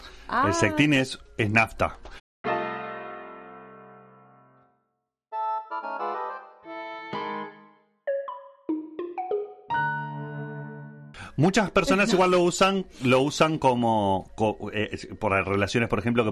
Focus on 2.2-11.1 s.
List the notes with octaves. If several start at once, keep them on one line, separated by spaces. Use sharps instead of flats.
C2 A3 F4 D#5 A5
A4 E5 A5
E4 A4 D5 F6
A3 C#4 D#4 G#5 F6
G#3 F4 B4 D5 F#5 E6
G4 A4 B4 D#5
C5 D5 G5
E4 A4
D#3 G#3 G#4 B5 C6 D6
C#5
B5
D#4
F4
F#5
G#4
D3 A3 A#5 F#6